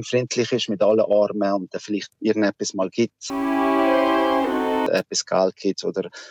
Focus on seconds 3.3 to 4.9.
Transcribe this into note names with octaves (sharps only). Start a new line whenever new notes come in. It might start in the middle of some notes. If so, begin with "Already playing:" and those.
Already playing: C#4 E4 G4
C5
C4 D#4 F#4 A4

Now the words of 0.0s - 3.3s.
freundlich ist mit allen Armen und dann vielleicht irgendetwas mal gibt,